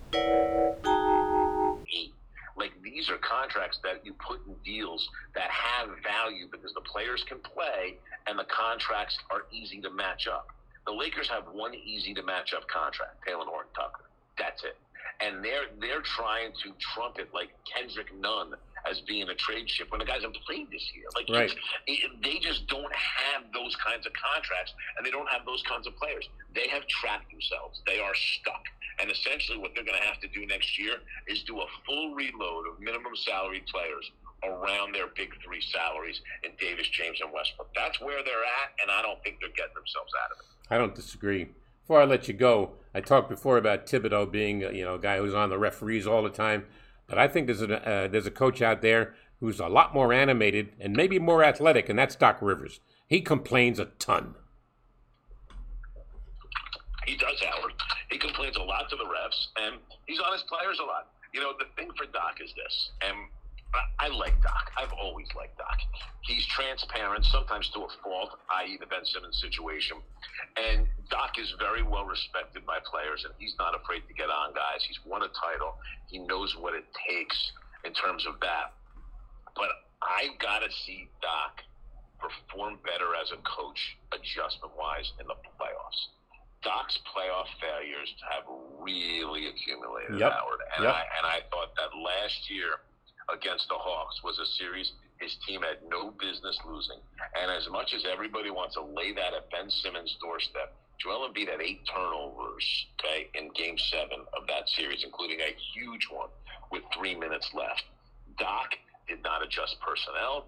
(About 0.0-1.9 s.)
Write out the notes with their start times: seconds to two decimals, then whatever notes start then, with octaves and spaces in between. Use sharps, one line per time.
0.13 E4 A#4 B4 C#5 D5 F#5
0.84 D#4 F#4 G#4 G5 A5 A#5